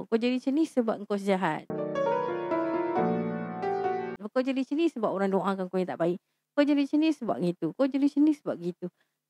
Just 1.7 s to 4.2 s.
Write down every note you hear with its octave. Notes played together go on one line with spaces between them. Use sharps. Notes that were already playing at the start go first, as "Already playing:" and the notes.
Already playing: D#3 F#3 A3
D5
C#5
A#4
B4
F4
E4
F4
A#2 F3 A3 D4 F#4
G4
F#4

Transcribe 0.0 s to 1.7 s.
Kau jadi macam ni sebab kau jahat.